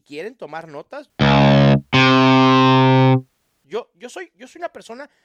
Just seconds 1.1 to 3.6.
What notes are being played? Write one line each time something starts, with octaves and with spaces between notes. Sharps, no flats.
C#2
C3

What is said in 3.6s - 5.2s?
Yo, yo, soy, yo soy una persona